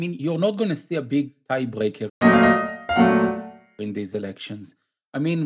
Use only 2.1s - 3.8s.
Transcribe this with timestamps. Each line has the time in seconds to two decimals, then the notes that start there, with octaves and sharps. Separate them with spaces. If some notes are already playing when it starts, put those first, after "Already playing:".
2.21 A#2 F#3 A3 D#5
2.33 F5
2.43 D#5
2.89 F5
2.96 A#2 F#3 A3 F#5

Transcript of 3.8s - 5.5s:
in these elections. I mean,